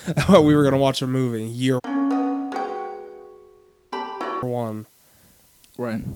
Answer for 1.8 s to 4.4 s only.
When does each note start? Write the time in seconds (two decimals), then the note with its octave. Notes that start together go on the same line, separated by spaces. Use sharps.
1.84 A#3 C#4 D4
2.11 B3 D#5
2.52 G#3 F#4 B4 G5
3.92 G4 A5 B5
4.21 E4 F#4 D5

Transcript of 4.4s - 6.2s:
one. Right.